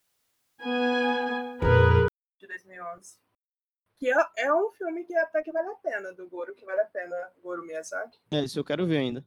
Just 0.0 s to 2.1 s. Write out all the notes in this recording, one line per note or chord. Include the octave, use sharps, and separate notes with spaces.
B3 G#5
F2 A#2 G#4 A#4 B4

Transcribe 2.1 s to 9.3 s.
de 2011. Que é, é um filme que até que vale a pena, do Goro, que vale a pena, Goro Miyazaki, É, isso eu quero ver ainda.